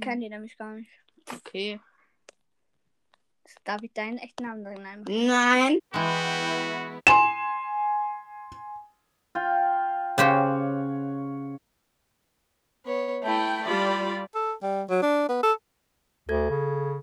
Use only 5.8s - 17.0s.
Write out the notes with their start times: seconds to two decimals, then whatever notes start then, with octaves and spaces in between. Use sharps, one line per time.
5.94 E3 G#3 B3 E4 F#4 G5
7.07 G#5 C6 E7
9.35 F4 F5 G5
10.18 C#3 G4 C5 C#5 F5 F#5
12.86 B3 C#5
13.23 A3 E4 G5
13.67 G3 F4 D5 B5
14.35 A4
14.62 G3
14.89 F#3
15.02 D4
15.29 B3
15.43 A4
16.29 D2 A4 G#6
16.50 C#3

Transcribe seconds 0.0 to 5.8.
kenne die nämlich gar nicht. Okay. Darf ich deinen echten Namen sagen? Nein. Nein.